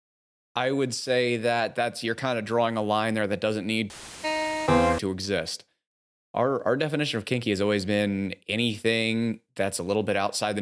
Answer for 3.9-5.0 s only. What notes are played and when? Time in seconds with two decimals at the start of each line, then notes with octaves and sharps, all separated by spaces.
4.24 D#4
4.68 E2 C4 C5 F5 C6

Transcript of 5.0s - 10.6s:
to exist. Our our definition of kinky has always been anything that's a little bit outside the